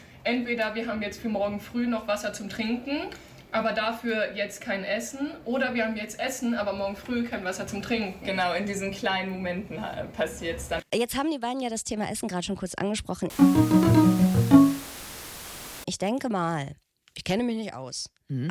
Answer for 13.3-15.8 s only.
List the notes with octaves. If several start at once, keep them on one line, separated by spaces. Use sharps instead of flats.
F#3 C#4
A#2 D#4
F#3 D#4
A#2 E4
D#4
F#3
F#3
A#2
E3 C#4